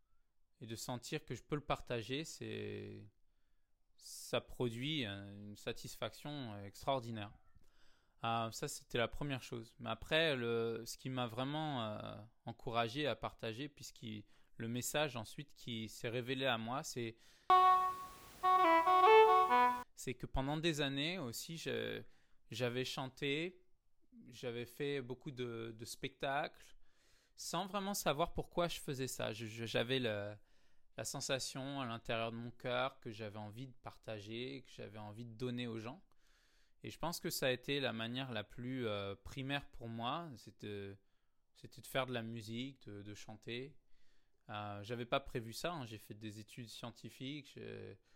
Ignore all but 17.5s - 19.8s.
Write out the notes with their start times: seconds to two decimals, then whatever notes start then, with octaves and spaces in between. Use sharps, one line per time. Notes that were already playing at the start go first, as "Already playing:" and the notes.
Already playing: F#4
18.44 F#4
18.58 F#4
18.64 E4
18.86 F#4
19.02 F#4
19.07 A4
19.28 F#4
19.50 B3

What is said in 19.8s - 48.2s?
que pendant des années aussi, j'avais chanté, j'avais fait beaucoup de spectacles, sans vraiment savoir pourquoi je faisais ça. J'avais la sensation à l'intérieur de mon cœur que j'avais envie de partager, que j'avais envie de donner aux gens. Et je pense que ça a été la manière la plus euh, primaire pour moi, c'était de faire de la musique, de, chanter. Euh, j'avais pas prévu ça, hein. j'ai fait des études scientifiques,